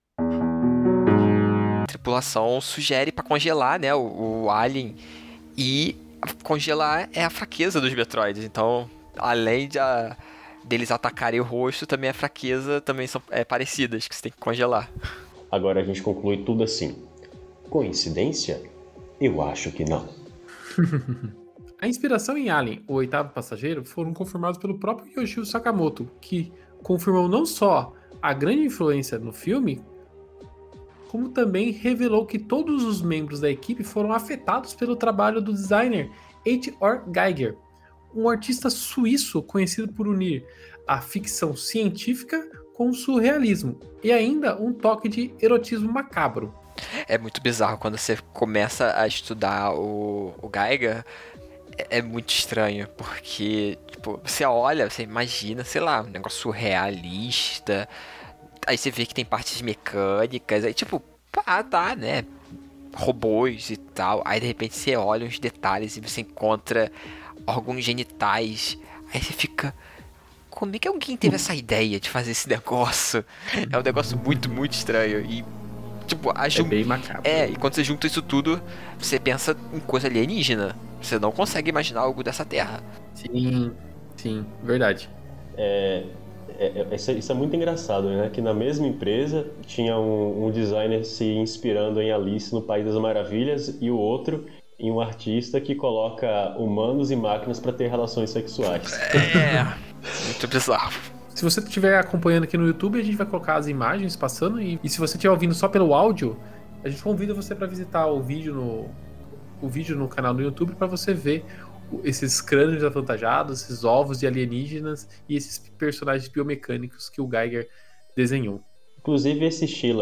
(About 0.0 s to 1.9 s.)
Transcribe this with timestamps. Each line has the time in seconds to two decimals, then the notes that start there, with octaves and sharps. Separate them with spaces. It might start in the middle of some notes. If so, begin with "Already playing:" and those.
0.18 E2
0.41 E2
0.62 B2
0.85 F#3
1.07 G#2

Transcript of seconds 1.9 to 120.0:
tripulação sugere para congelar né, o, o, alien e congelar é a fraqueza dos Metroids. Então, além de a, deles atacarem o rosto, também a fraqueza também são é, parecidas, que você tem que congelar. Agora a gente conclui tudo assim. Coincidência? Eu acho que não. a inspiração em Alien, o oitavo passageiro, foram confirmados pelo próprio Yoshio Sakamoto, que confirmou não só a grande influência no filme, como também revelou que todos os membros da equipe foram afetados pelo trabalho do designer H.R. Geiger, um artista suíço conhecido por unir a ficção científica com o surrealismo e ainda um toque de erotismo macabro. É muito bizarro quando você começa a estudar o, o Geiger. É, é muito estranho, porque tipo, você olha, você imagina, sei lá, um negócio surrealista, Aí você vê que tem partes mecânicas, aí tipo, ah, tá, né? Robôs e tal. Aí de repente você olha os detalhes e você encontra órgãos genitais. Aí você fica. Como é que alguém teve essa ideia de fazer esse negócio? É um negócio muito, muito estranho. E Tipo, a jun... É bem macabro. É, e quando você junta isso tudo, você pensa em coisa alienígena. Você não consegue imaginar algo dessa terra. Sim, sim, verdade. É, é, é, isso, é, isso, é muito engraçado, né? Que na mesma empresa tinha um, um, designer se inspirando em Alice no País das Maravilhas e o outro em um artista que coloca humanos e máquinas para ter relações sexuais. É, muito bizarro. Se você estiver acompanhando aqui no YouTube, a gente vai colocar as imagens passando e, e se você estiver ouvindo só pelo áudio, a gente convida você para visitar o vídeo no o vídeo no canal do YouTube para você ver esses crânios avantajados, esses ovos de alienígenas e esses personagens biomecânicos que o Geiger desenhou. Inclusive esse estilo